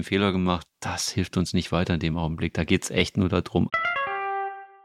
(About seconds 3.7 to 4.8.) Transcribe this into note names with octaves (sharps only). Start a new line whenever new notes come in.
E5
F5
C#5
G4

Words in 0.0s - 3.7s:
Fehler gemacht, das hilft uns nicht weiter in dem Augenblick. Da geht es echt nur darum,